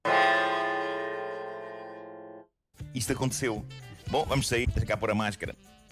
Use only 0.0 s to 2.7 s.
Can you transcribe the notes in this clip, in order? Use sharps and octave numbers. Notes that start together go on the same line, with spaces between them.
A2 F3 G#3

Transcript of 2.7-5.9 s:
Isto aconteceu. Bom, vamos sair, deixa pôr a máscara.